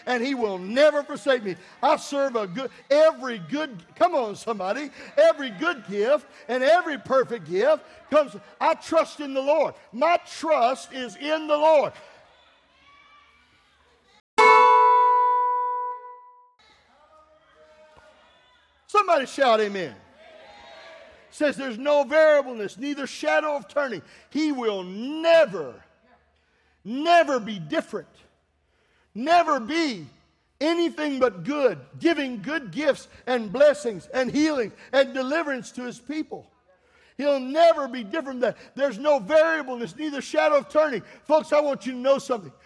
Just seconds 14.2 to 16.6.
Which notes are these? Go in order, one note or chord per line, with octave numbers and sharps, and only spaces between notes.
A4 B4 C#6